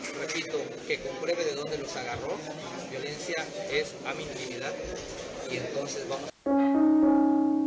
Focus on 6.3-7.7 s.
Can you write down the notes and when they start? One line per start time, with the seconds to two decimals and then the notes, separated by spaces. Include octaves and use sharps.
6.46 C#4
6.74 D#4
7.02 C#4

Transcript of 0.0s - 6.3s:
repito, que compruebe de dónde los agarró, violencia es a mi y entonces vamos